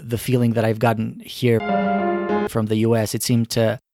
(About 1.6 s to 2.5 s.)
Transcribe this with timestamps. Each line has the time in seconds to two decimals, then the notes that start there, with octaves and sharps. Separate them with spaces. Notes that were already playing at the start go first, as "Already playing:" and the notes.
Already playing: G#3 F5
1.69 G3
1.98 F4
2.29 G#3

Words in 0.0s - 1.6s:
the feeling that I've gotten here